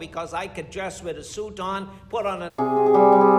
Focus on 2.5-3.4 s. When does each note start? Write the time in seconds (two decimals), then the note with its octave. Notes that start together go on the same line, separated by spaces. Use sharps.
2.58 C3 G#4
2.77 C4
2.86 G#4
2.94 G3 G4
3.12 G3
3.21 G#4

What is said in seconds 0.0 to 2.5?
because I could dress with a suit on, put on a